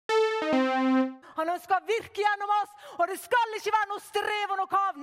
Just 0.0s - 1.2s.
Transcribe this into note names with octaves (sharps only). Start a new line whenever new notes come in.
A4
A4
A4
D#4
C4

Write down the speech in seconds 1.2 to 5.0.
Han ønsker å virke gjennom oss. Og det skal ikke være noe strev og noe kav.